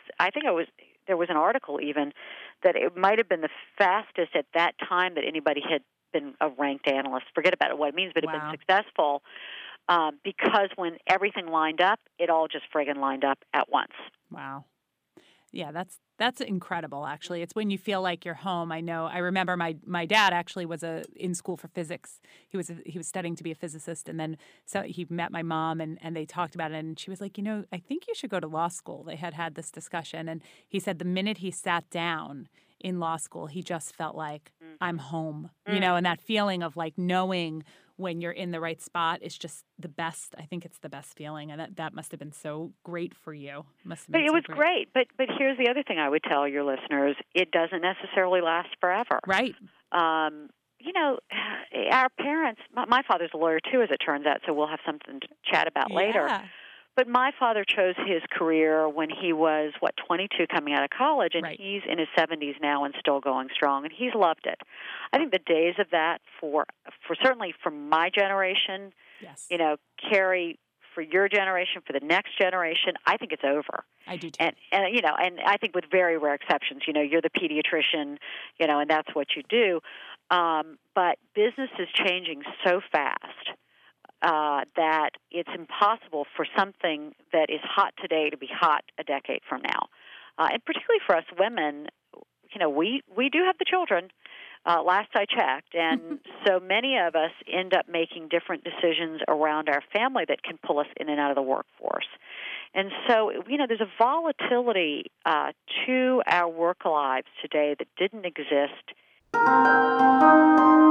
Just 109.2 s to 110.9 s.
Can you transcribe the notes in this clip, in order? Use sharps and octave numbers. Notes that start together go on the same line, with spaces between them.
A#4
C4
G5
C4
D#4
C6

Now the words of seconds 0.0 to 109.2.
I think I was. There was an article even that it might have been the fastest at that time that anybody had been a ranked analyst. Forget about what it means, but it had Wow. been successful um, because when everything lined up, it all just friggin' lined up at once. Wow. Yeah, that's that's incredible actually. It's when you feel like you're home. I know I remember my my dad actually was a in school for physics. He was a, he was studying to be a physicist and then so he met my mom and and they talked about it and she was like, "You know, I think you should go to law school." They had had this discussion and he said the minute he sat down in law school, he just felt like mm-hmm. I'm home. You mm. know, and that feeling of like knowing when you're in the right spot is just the best. I think it's the best feeling and that that must have been so great for you. Must have But it was great. But but here's the other thing I would tell your listeners: it doesn't necessarily last forever. Right. Um, you know, our parents. My, my father's a lawyer too, as it turns out. So we'll have something to chat about later. But my father chose his career when he was what 22 coming out of college and Right. he's in his 70s now and still going strong and he's loved it. I think the days of that for for certainly for my generation, Yes. you know, Carrie for your generation, for the next generation, I think it's over. I do too. And and you know, and I think with very rare exceptions, you know, you're the pediatrician, you know, and that's what you do. Um, but business is changing so fast uh, that it's impossible for something that is hot today to be hot a decade from now. Uh, and particularly for us women, you know, we we do have the children. Uh, last I checked, and so many of us end up making different decisions around our family that can pull us in and out of the workforce. And so, you know, there's a volatility uh, to our work lives today that didn't exist